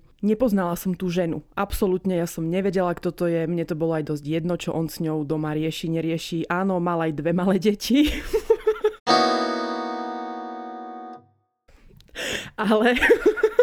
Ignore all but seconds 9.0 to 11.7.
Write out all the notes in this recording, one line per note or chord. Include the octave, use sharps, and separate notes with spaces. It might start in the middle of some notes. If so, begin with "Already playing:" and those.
A#3 B3 C#4 D#4 E4 F#4